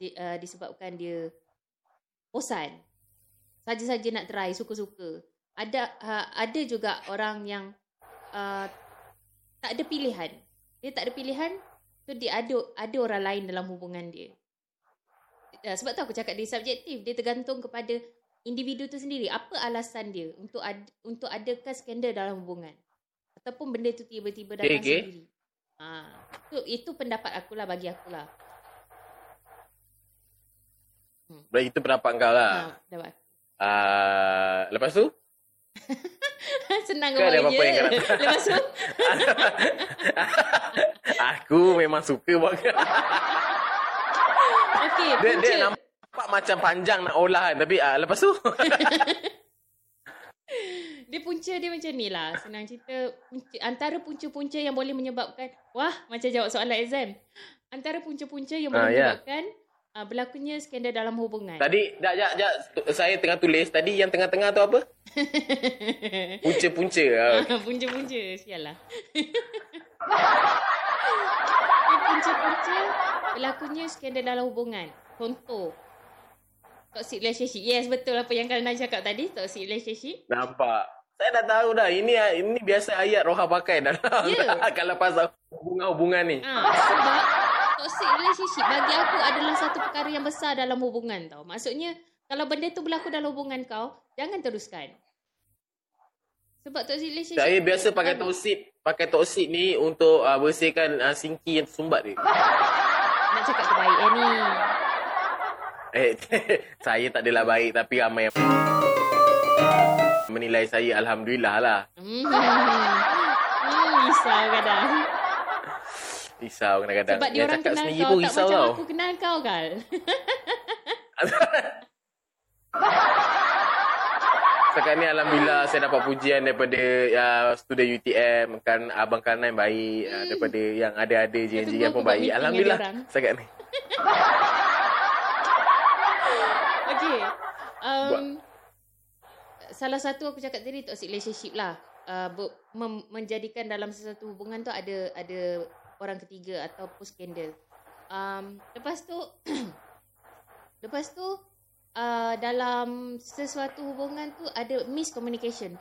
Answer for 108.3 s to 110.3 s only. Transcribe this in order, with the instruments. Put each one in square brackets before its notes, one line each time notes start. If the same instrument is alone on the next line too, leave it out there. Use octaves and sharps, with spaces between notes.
[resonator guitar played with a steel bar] D#3 G#3 C#4 C5
C#5
D5
C#5
C5
D5
C#5
D5
D#3 F#3 D#5
F#5
F5
E5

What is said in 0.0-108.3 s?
di, uh, disebabkan dia bosan. Saja-saja nak try, suka-suka. Ada uh, ada juga orang yang uh, tak ada pilihan. Dia tak ada pilihan, tu dia ada ada orang lain dalam hubungan dia. Uh, sebab tu aku cakap dia subjektif. Dia tergantung kepada individu tu sendiri. Apa alasan dia untuk ad, untuk adakan skandal dalam hubungan? Ataupun benda tu tiba-tiba datang Okay, okay. sendiri. Ha, tu, itu pendapat akulah bagi akulah. Baik, itu pendapat kau lah. Ha, dapat. Uh, lepas tu? Senang Kan ada kau apa-apa yang kau Lepas tu, Aku memang suka buat okey, dia, punca. dia nampak macam panjang nak olah kan. Tapi uh, lepas tu? Dia punca dia macam ni lah. Senang cerita. Punca, antara punca-punca yang boleh menyebabkan. Wah, macam jawab soalan exam. Antara punca-punca yang boleh Ah, ya. menyebabkan uh, berlakunya skandal dalam hubungan. Tadi, jap, jap, jap. Saya tengah tulis. Tadi yang tengah-tengah tu apa? Punca-punca. Uh, punca-punca. Sial lah. Punca-punca berlakunya skandal dalam hubungan. Contoh. Toxic relationship. Yes, betul apa yang kalian cakap tadi. Toxic relationship. nampak. Saya dah tahu dah. Ini ini biasa ayat Roha pakai dalam. Ya. kalau pasal hubungan-hubungan ni. Ha, sebab toxic relationship bagi aku adalah satu perkara yang besar dalam hubungan tau. Maksudnya, kalau benda tu berlaku dalam hubungan kau, jangan teruskan. Sebab toxic relationship... Saya biasa pakai toksik. Pakai toksik ni untuk uh, bersihkan uh, sinki yang tersumbat ni. Nak cakap terbaik eh ni. Eh, saya tak adalah baik tapi ramai